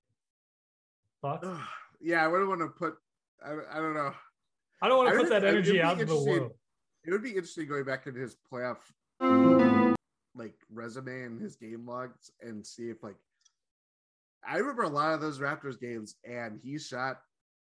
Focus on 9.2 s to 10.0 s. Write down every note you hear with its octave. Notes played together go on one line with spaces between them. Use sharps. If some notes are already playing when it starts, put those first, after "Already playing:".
Already playing: C4 F4
A2
E3
A2 B3
A2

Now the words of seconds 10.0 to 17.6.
like resume and his game logs and see if like I remember a lot of those Raptors games and he shot